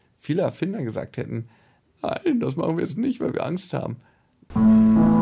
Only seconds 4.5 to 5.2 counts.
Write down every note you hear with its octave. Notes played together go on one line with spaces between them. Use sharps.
A2
E3 B3 E4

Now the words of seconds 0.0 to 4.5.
viele Erfinder gesagt hätten, nein, das machen wir jetzt nicht, weil wir Angst haben.